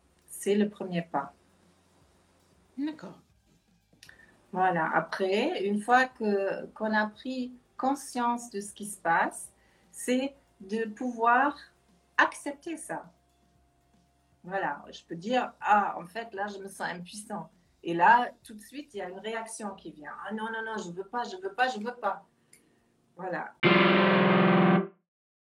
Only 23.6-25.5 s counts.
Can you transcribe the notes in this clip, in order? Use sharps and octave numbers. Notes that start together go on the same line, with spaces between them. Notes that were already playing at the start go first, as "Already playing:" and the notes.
F3 G3